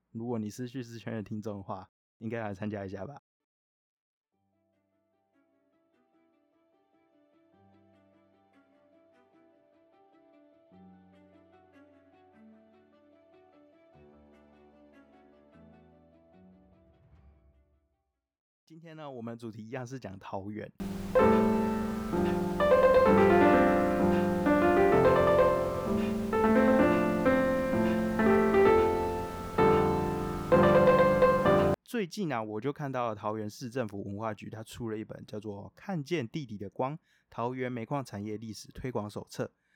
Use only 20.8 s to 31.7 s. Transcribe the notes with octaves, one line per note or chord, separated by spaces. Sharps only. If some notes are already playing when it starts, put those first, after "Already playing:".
Already playing: G2 F3
C5
A2 G3 A4
G2 F3
D5
C5
C5
C5
G2 F3 A4
G4
F4
D4
C4
G2 F3
D4
F4
G4
F2 C3 F3 A4
C5
D5
D5
C5
A2 G3
A4
A3
C4
C4
A2 F3 D4
C4
A2 F3
A3
G4
A4
G4
F2 F3 A4
F2 D3 G3 A4
G2 D3 F3 C5
D5
C5
C5
C5
C5
F2 D3 G3 D5